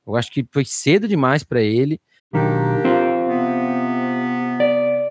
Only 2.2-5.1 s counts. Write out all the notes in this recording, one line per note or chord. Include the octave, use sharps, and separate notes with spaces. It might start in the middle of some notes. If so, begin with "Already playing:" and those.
B1 D#3 A#3 D4 G4
C4 F4
C3 B3
D5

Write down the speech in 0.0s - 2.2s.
Eu acho que foi cedo demais para ele.